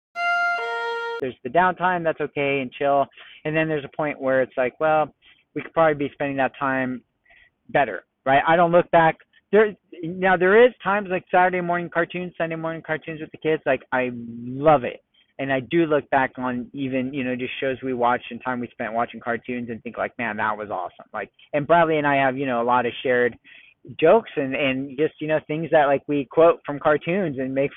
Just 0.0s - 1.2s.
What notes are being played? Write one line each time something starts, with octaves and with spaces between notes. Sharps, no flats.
F5
A#4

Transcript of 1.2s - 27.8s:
There's the downtime that's okay and chill, and then there's a point where it's like, well, we could probably be spending that time better, right? I don't look back there now there is times like Saturday morning cartoons, Sunday morning cartoons with the kids. Like I love it, and I do look back on even you know just shows we watched and time we spent watching cartoons and think like, man, that was awesome. Like, and Bradley and I have you know a lot of shared jokes and and just you know things that like we quote from cartoons and make